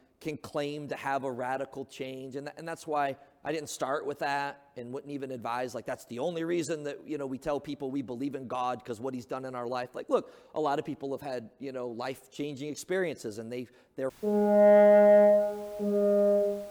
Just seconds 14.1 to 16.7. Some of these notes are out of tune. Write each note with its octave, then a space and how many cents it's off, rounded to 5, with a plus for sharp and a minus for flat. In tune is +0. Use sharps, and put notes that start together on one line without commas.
G#3 -10
G#3 -35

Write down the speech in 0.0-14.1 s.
can claim to have a radical change, and, and that's why I didn't start with that and wouldn't even advise like that's the only reason that you know we tell people we believe in God because what he's done in our life. Like look, a lot of people have had, you know, life-changing experiences and they they're